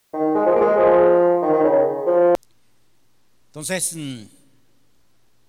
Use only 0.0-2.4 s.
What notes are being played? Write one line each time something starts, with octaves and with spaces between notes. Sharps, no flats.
D#3
G#3
F3
A#3
G#3
F3
D#3
D#3
C#3
F3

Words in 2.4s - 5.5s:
Entonces, mm,